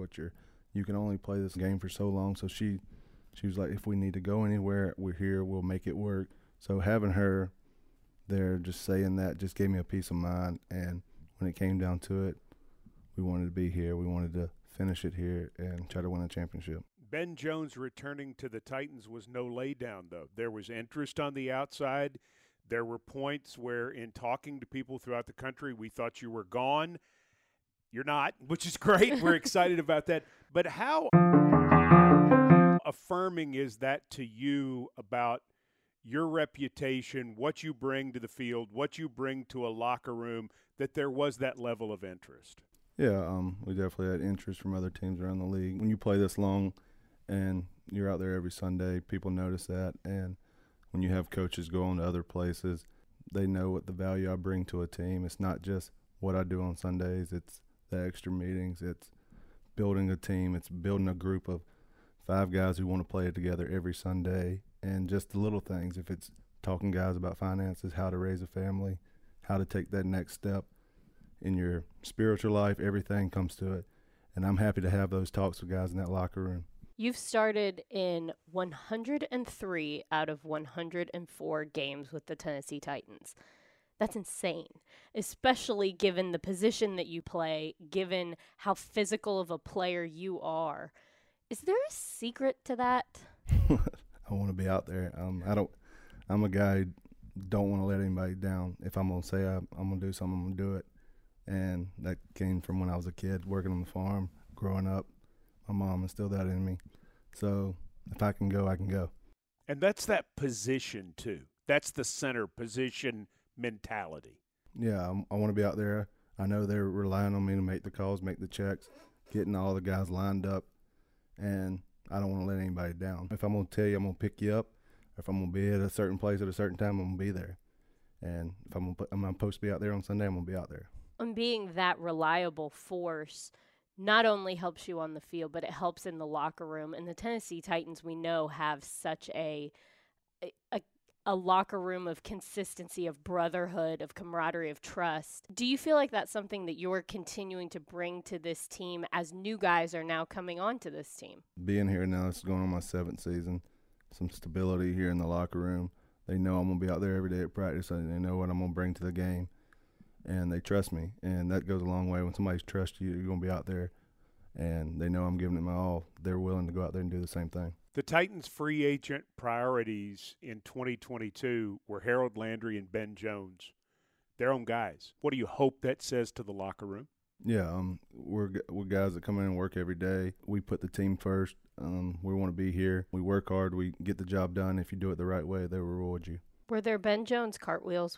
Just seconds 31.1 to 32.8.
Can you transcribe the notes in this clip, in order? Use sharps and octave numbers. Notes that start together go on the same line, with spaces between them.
F3
D3
E2
E2
F3
D3
C4
F3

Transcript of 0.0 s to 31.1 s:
What your you can only play this game for so long." So she she was like, "If we need to go anywhere, we're here. We'll make it work." So having her there just saying that just gave me a peace of mind. And when it came down to it, we wanted to be here. We wanted to finish it here and try to win a championship. Ben Jones returning to the Titans was no laydown, though. There was interest on the outside. There were points where, in talking to people throughout the country, we thought you were gone. You're not, which is great. We're excited about that. But how